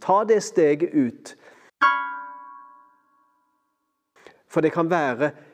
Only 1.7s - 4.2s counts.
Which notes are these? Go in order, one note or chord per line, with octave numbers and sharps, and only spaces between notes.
B5 C#6 F6 G6 G#6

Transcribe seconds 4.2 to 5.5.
For det kan være